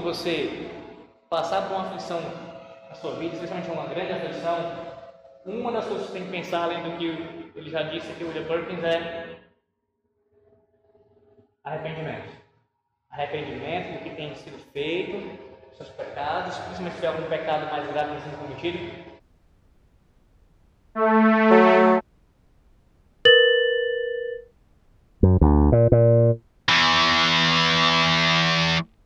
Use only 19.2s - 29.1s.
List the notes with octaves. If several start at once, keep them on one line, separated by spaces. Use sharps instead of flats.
A3
F#3
A#4 B4 A6 F#7
F#2
D2
A#2
A#2
E2 E3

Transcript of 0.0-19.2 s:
você passar por uma aflição na sua vida, especialmente uma grande aflição, uma das coisas que você tem que pensar, além do que ele já disse aqui, o William Perkins, é arrependimento. Arrependimento do que tem sido feito, seus pecados, principalmente se tiver algum pecado mais grave que tenha sido cometido,